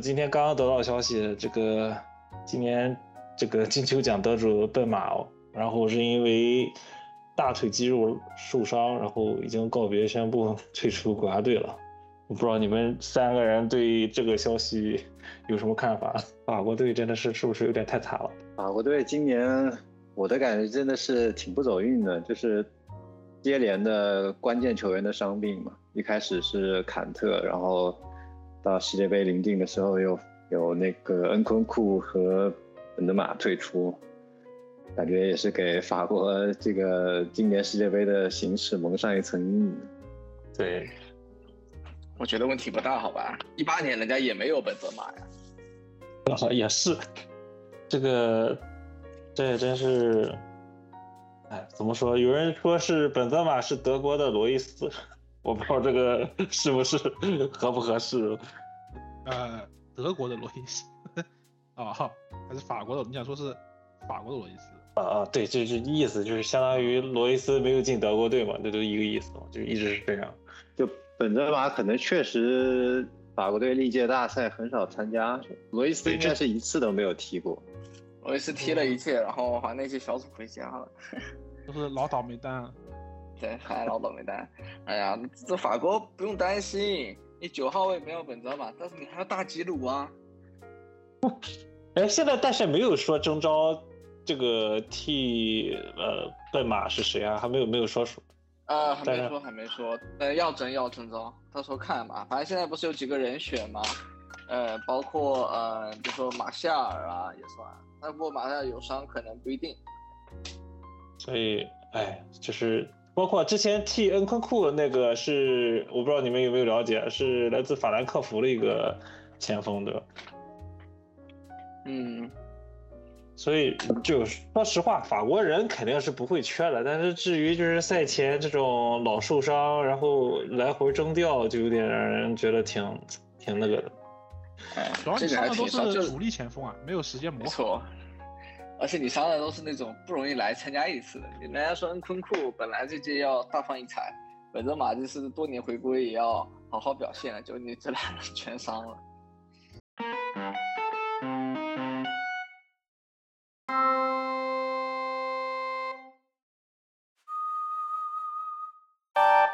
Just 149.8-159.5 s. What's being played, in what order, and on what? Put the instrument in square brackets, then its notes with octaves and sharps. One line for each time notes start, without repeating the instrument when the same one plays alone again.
[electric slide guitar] A#3
B4
G2
F#5
A4
A4
C3
D#4
C3
F#5
[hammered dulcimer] C4 [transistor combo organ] C5
[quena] D#6
[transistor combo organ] D5 G5 A5 [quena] A#5